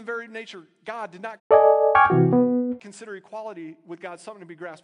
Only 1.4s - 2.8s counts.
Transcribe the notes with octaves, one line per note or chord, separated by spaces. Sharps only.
A4 D5 D#5 G#5
G5 G#5 C#6 D6 F6 G#6
C3 E3 F#4
B3